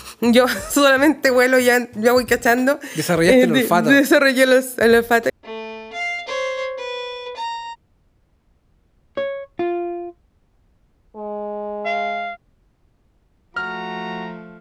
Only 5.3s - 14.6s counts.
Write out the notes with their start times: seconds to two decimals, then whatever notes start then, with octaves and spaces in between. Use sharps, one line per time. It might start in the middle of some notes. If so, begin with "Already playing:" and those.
5.44 A3
5.93 F5
6.27 C5 C#5
6.78 B4
7.37 A#5
9.17 C#5
9.59 F4
11.17 G#3
11.85 F5
13.56 F3 A3 F#4 A#5 F6